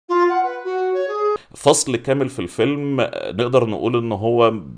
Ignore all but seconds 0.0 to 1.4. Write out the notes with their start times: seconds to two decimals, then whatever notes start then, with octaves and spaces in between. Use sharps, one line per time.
0.09 F4
0.29 F#5
0.42 B4
0.64 F#4
0.93 C#5
1.08 G#4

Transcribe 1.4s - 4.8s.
فصل كامل في الفيلم نقدر نقول إن هو